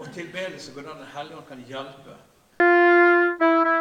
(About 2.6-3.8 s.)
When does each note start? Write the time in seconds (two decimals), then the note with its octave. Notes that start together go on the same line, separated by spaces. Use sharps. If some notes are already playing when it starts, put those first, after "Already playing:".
Already playing: F4
3.40 E4
3.64 E4